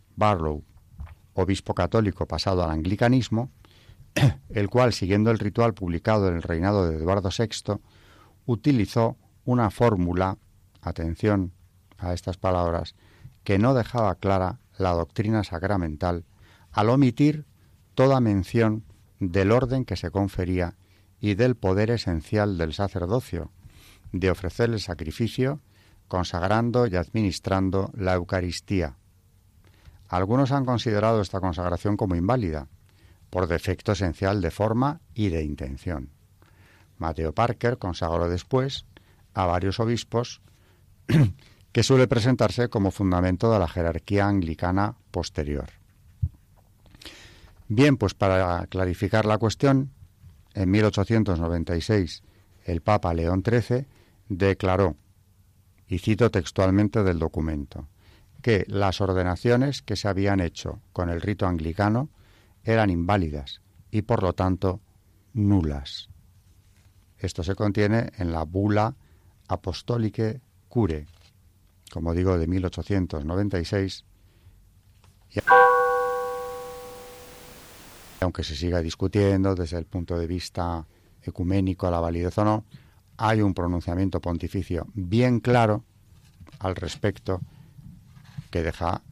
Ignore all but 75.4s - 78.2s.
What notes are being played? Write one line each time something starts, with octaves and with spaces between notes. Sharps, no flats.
B4 G5 B5 C#6 F#6 G6